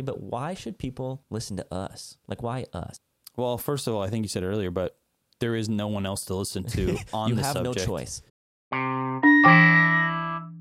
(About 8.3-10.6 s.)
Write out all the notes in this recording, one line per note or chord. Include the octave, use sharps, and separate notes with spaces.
C3
D4 A#6
E3 D4 E4 G5 D6